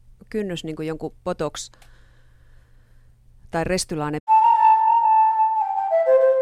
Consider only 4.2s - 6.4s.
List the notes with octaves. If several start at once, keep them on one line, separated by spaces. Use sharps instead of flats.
A5
A#5
A5
A#5
A5
A5
G5
G5
E5
C5
C5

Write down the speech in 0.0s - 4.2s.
kynnys niin kuin jonkun botox tai restylaane